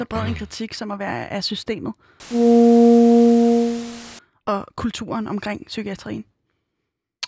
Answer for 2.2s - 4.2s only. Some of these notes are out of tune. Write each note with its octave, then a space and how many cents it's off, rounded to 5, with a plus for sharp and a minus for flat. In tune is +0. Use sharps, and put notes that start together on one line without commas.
A#3 +10